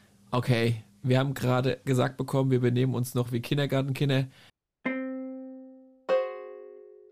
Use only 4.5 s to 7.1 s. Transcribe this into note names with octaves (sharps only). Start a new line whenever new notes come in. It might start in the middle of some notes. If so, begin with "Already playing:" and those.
C4
F#4 G#4 C5